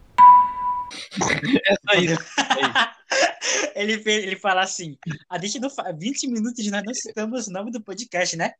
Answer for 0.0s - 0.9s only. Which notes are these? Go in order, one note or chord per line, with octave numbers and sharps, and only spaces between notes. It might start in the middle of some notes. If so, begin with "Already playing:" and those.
B5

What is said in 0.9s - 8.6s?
é só isso. ele, ele fala assim: a gente não fa... 20 minutos nós não citamos o nome do podcast, né?